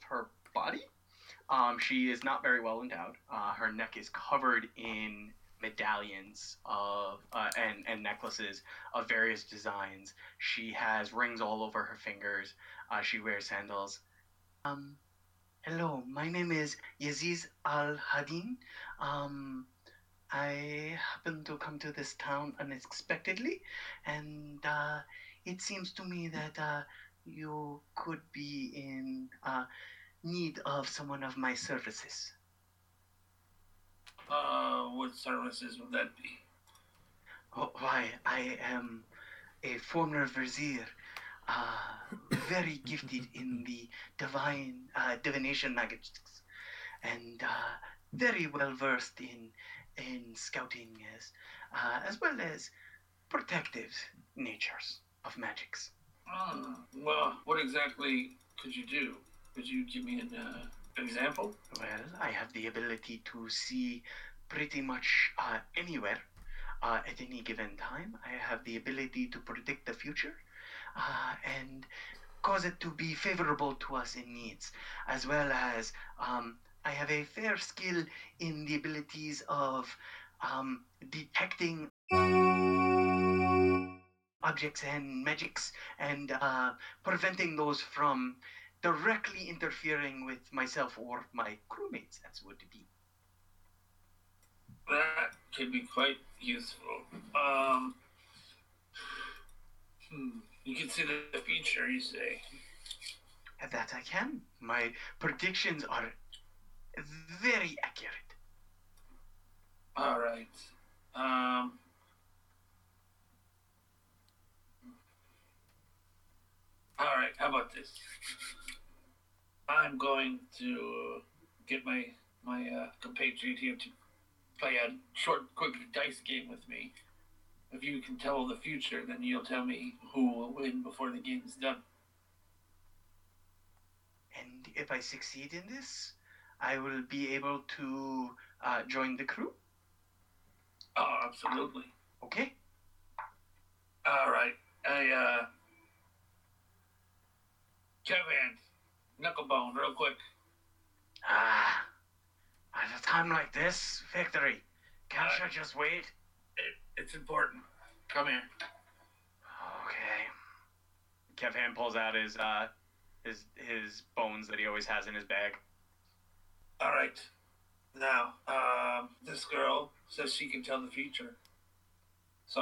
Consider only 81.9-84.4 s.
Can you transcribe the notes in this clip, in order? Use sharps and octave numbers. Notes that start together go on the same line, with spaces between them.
F#2 F#4 D7 E7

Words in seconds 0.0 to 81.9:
her body. Um, she is not very well endowed. Uh, her neck is covered in medallions of uh, and and necklaces of various designs. She has rings all over her fingers. Uh, she wears sandals. Um, hello, my name is Yaziz Al Hadin. Um, I happened to come to this town unexpectedly, and uh, it seems to me that uh, you could be in uh, need of someone of my services. Uh, what services would that be? Oh, why, I am a former vizier, uh, very gifted in the divine uh, divination magics, and uh, very well versed in in scouting as uh, as well as protective natures of magics. Oh, well, what exactly could you do? Could you give me an, uh, an example? Well, I have the ability to see pretty much uh, anywhere uh, at any given time. I have the ability to predict the future uh, and cause it to be favorable to us in needs, as well as um, I have a fair skill in the abilities of um, detecting